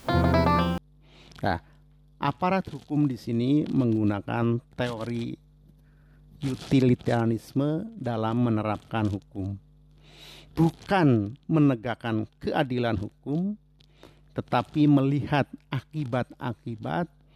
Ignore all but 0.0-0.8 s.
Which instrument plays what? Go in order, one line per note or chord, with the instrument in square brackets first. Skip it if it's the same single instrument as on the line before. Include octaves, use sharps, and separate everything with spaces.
[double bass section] E2 C3 F3 [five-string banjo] F4
[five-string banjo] F4
E4
D4
C4